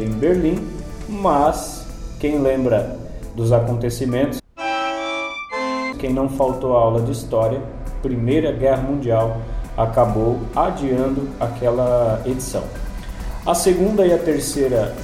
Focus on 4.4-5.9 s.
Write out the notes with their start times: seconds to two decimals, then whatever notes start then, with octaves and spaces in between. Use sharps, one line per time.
4.59 C#4 E4 G5 E6
4.99 D6
5.52 A3 C4 C5 A5 C7